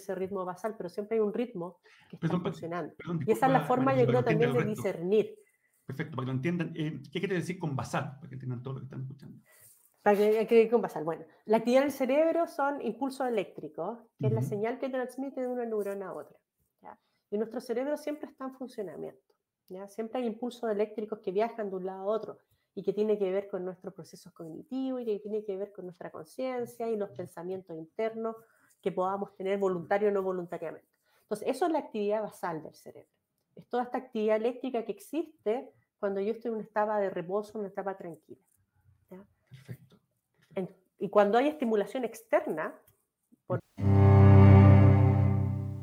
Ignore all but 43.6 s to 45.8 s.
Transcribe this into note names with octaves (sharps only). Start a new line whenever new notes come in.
G2 C3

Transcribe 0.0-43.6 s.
ese ritmo basal, pero siempre hay un ritmo que está funcionando. y esa es la forma, yo creo, también de discernir. Perfecto, para que lo entiendan. Eh, ¿Qué quiere decir con basal? Para que entiendan todo lo que están escuchando. Para que, que con basal. Bueno, la actividad del cerebro son impulsos eléctricos, que es la señal que transmite de una neurona a otra. ¿ya? Y nuestro cerebro siempre está en funcionamiento. ¿ya? Siempre hay impulsos eléctricos que viajan de un lado a otro y que tiene que ver con nuestros procesos cognitivos y que tiene que ver con nuestra conciencia y los pensamientos internos que podamos tener voluntario o no voluntariamente. Entonces, eso es la actividad basal del cerebro. Es toda esta actividad eléctrica que existe cuando yo estoy en una etapa de reposo, en una etapa tranquila. Perfecto. y cuando hay estimulación externa, por